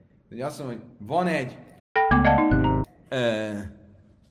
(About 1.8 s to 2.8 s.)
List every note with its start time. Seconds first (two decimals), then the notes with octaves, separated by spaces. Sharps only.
1.96 A4 G5 B5 A#6
2.11 C#2 A3 B3 D6
2.25 D5 D#5 F5 F#5 A5 G#6
2.38 D#4
2.51 G#1 C3 F#6
2.64 A#5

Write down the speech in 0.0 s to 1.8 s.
Ugye azt mondom, hogy van egy